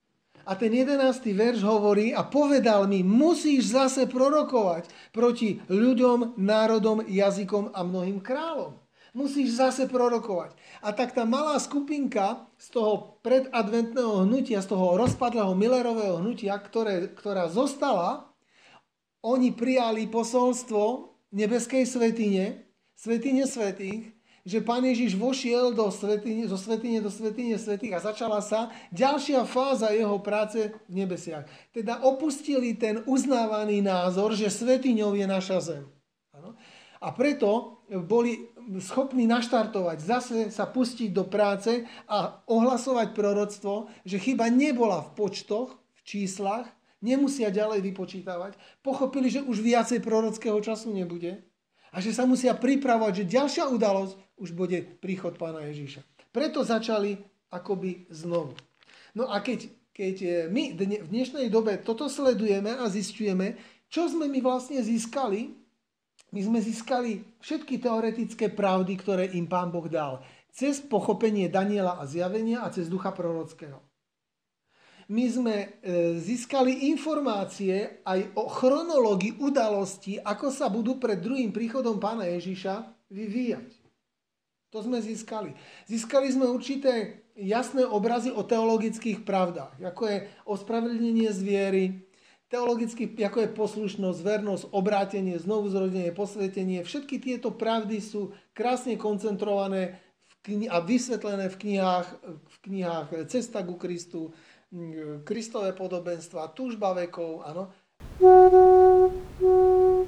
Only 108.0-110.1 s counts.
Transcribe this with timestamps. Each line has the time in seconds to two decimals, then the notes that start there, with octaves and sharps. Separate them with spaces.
108.21 F#4
108.51 F#4
109.41 F#4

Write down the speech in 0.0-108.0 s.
A ten 11. verš hovorí a povedal mi, musíš zase prorokovať proti ľuďom, národom, jazykom a mnohým kráľom. Musíš zase prorokovať. A tak tá malá skupinka z toho predadventného hnutia, z toho rozpadlého Millerového hnutia, ktoré, ktorá zostala, oni prijali posolstvo nebeskej svetine, svetine svetých že pán Ježiš vošiel do svetine, zo svetine do svetine svetých a začala sa ďalšia fáza jeho práce v nebesiach. Teda opustili ten uznávaný názor, že svetiňou je naša zem. A preto boli schopní naštartovať, zase sa pustiť do práce a ohlasovať proroctvo, že chyba nebola v počtoch, v číslach, nemusia ďalej vypočítavať. Pochopili, že už viacej prorockého času nebude a že sa musia pripravovať, že ďalšia udalosť už bude príchod pána Ježíša. Preto začali akoby znovu. No a keď, keď e, my v dnešnej dobe toto sledujeme a zistujeme, čo sme my vlastne získali, my sme získali všetky teoretické pravdy, ktoré im pán Boh dal. Cez pochopenie Daniela a zjavenia a cez ducha prorockého my sme e, získali informácie aj o chronológii udalostí, ako sa budú pred druhým príchodom pána Ježiša vyvíjať. To sme získali. Získali sme určité jasné obrazy o teologických pravdách, ako je ospravedlnenie zviery, teologicky, ako je poslušnosť, vernosť, obrátenie, znovuzrodenie, posvetenie. Všetky tieto pravdy sú krásne koncentrované a vysvetlené v knihách, v knihách Cesta ku Kristu, Kristové podobenstva, túžba vekov, áno.